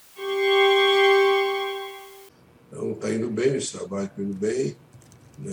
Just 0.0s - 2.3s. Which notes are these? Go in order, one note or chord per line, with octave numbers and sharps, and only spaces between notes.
G4 C6 C#6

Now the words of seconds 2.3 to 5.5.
Então está indo bem, esse trabalho está indo bem, né?